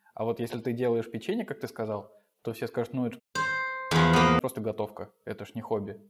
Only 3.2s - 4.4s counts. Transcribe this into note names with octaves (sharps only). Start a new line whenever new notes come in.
C5
E2 F3
A#3 B3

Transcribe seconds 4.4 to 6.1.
просто готовка, это ж не хобби.